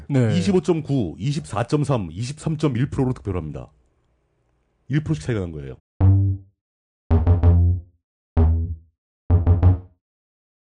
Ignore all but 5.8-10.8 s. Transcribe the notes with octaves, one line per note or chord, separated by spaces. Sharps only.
G2
E2
F2
F2
E2
F2
F2
F#2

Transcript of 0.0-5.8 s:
네. 25.9, 24.3, 23.1%로 득표합니다. 1%씩 차이가 난 거예요.